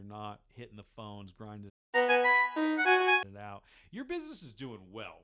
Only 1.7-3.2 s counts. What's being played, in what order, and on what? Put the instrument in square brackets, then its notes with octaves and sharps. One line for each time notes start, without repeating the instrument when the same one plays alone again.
[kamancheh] B3 [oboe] A#5
[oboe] G#5
B5
[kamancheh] D#4
[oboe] F#5
[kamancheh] F#4 [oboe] G#5
[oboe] G#5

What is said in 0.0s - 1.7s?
not hitting the phones, grinding